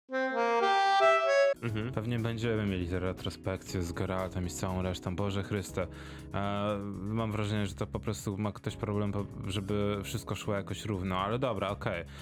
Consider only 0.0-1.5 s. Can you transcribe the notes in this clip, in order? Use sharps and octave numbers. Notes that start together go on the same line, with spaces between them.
C4
A#3
G4
E5
C#5